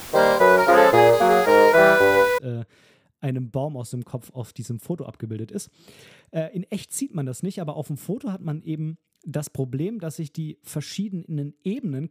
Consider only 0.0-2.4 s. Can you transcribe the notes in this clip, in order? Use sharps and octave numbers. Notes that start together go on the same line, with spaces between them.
D#3 G3 A#3 C5
F#2 B4
A#4
C#3 F3 G#3
A4
A#2 G#4
G#4
F#3 A#3
G#4
G#2 A#4
E3 G3 B4
G2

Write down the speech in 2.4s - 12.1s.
äh, einem Baum aus dem Kopf auf diesem Foto abgebildet ist. Äh, in echt sieht man das nicht, aber auf dem Foto hat man eben das Problem, dass sich die verschiedenen Ebenen